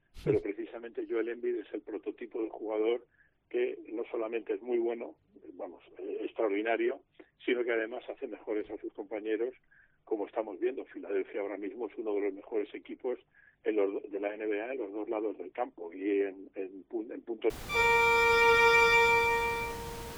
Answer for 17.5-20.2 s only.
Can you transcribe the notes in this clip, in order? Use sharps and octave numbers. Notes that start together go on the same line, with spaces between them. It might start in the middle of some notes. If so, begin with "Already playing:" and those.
A#4 D6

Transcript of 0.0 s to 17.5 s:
pero precisamente Joel Embiid es el prototipo de jugador que no solamente es muy bueno, vamos, eh, extraordinario, sino que además hace mejores a sus compañeros, como estamos viendo. Filadelfia ahora mismo es uno de los mejores equipos en los, de la NBA en los dos lados del campo y en, en, punto